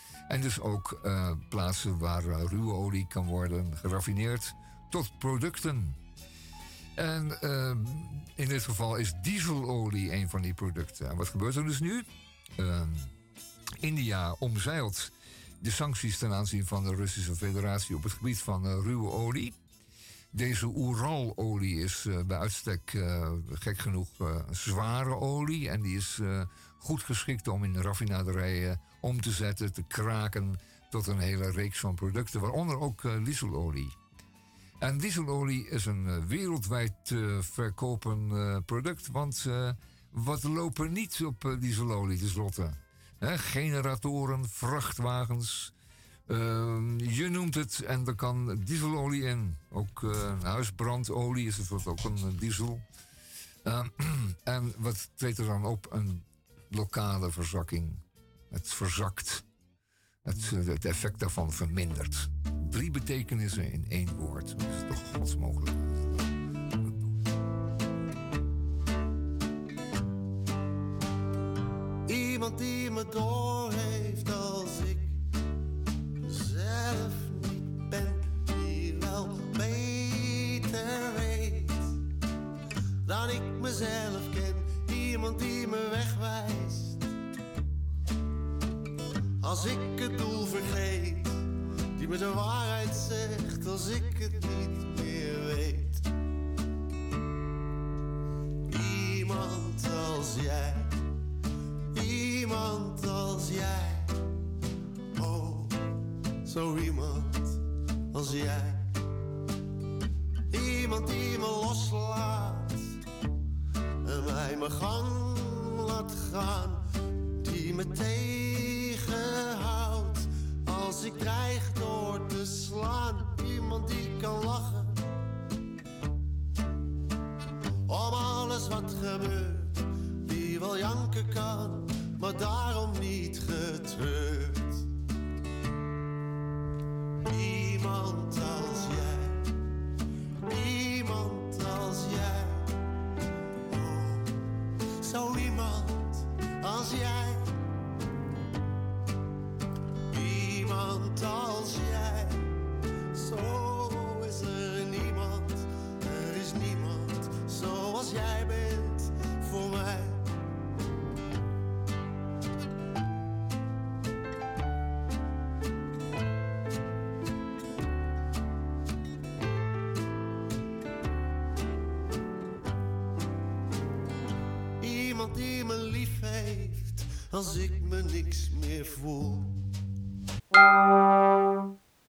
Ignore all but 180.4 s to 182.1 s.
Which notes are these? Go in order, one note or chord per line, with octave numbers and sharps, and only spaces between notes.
G3 G5 D#6 F6 C7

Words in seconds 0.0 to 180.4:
En dus ook plaatsen waar ruwe olie kan worden geraffineerd tot producten. En eh, in dit geval is dieselolie een van die producten. En wat gebeurt er dus nu? Eh, India omzeilt de sancties ten aanzien van de Russische Federatie op het gebied van eh, ruwe olie. Deze Oeralolie is eh, bij uitstek eh, gek genoeg zware olie. En die is goed geschikt om in de raffinaderijen om te zetten, te kraken tot een hele reeks van producten, waaronder ook dieselolie. En dieselolie is een wereldwijd verkopen product, want wat lopen niet op eh, dieselolie tenslotte? Hè, generatoren, vrachtwagens, Ehm, je noemt het en er kan dieselolie in. Ook eh, huisbrandolie is het ook een diesel. Ehm, en wat treedt er dan op? Een lokale verzakking. Het verzakt. Het, het effect daarvan vermindert. Drie betekenissen in één woord. Dat is toch godsmogelijk. Iemand die me doorheeft als ik zelf niet ben, die wel beter weet dan ik mezelf ken. Iemand die me wegwijst als ik het doel vergeet, die me de waarheid zegt als ik het niet meer weet. Iemand als jij. Iemand als jij. Oh, zo iemand als jij. Iemand die me loslaat en mij mijn gang laat gaan. Die me tegenhoudt als ik dreig door te slaan. Iemand die kan lachen om alles wat gebeurt. Die wel janken kan, maar daarom niet getreurd. Iemand als jij, iemand als jij. Oh, zo iemand als jij. Iemand als als ik me niks meer voel.